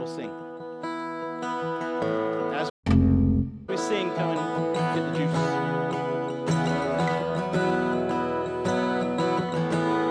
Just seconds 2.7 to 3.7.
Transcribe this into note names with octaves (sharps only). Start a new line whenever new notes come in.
F1 C#2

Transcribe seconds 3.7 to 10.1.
we sing, come and get the juice.